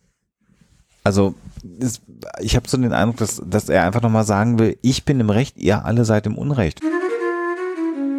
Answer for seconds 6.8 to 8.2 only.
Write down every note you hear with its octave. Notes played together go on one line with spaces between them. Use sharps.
D#4
F4
F#4
A#4
F4
F#4
E4
C#4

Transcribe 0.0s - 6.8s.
Also, das, ich habe so den Eindruck, dass, dass er einfach nochmal sagen will, ich bin im Recht, ihr alle seid im Unrecht.